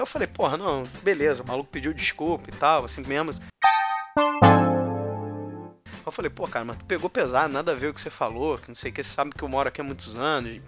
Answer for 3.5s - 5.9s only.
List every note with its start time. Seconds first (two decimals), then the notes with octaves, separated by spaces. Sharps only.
3.62 G5 A5 D#6 G6 A#6 C#7
4.17 D4 C6 E7
4.42 G#2 F3 C4 D4 A4 G#5